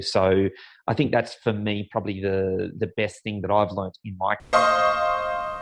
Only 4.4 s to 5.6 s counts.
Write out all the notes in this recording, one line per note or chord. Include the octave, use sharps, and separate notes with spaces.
C5 D#5 F5 C6 C#6 D#6